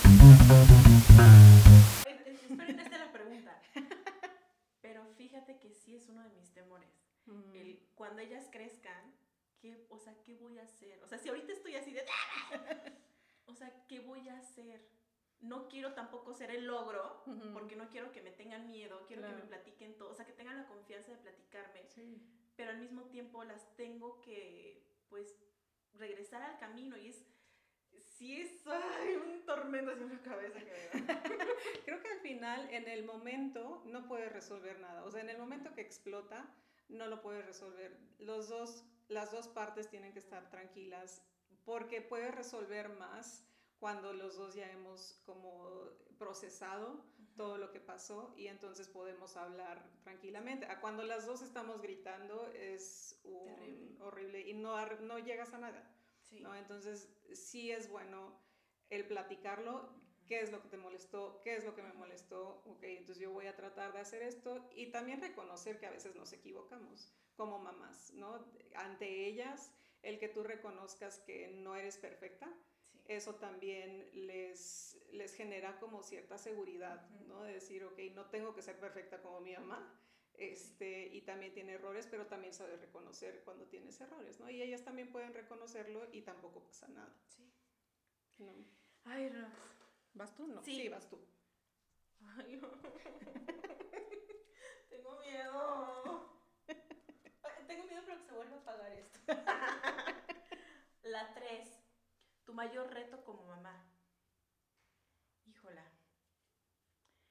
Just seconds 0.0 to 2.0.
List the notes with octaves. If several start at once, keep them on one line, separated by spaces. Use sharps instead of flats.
G2
C#3
C3
B2
C3
B2
A#2
A2
A#2
A2
G#2
G#2